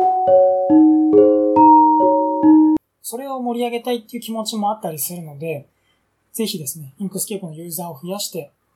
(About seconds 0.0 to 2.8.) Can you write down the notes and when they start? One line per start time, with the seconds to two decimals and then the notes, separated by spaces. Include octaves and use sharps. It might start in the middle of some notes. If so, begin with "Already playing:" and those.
Already playing: F#4 F#5
0.27 C#5
0.70 D#4
1.13 G#4 C5
1.56 D#4 A#5
2.00 F#4 C#5
2.43 D#4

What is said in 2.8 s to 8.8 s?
それを盛り上げたいっていう気持ちもあったりするので、ぜひですね、 Inkscapeのユーザーを増やして、